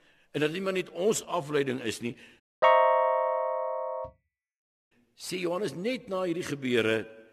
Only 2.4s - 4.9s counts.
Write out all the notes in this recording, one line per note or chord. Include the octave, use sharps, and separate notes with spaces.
C5 D#5 E5 A#5 C#6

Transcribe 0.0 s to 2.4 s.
en dat nie maar net ons afleiding is nie,